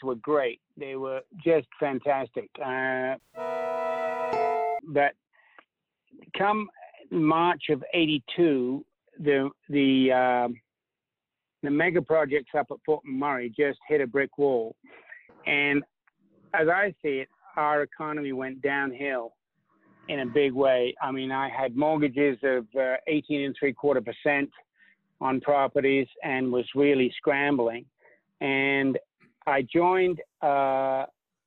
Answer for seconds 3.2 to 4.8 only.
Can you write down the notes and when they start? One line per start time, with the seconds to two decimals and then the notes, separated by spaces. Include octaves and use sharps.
3.37 B3 A#4 B4 E5
4.33 A4 F5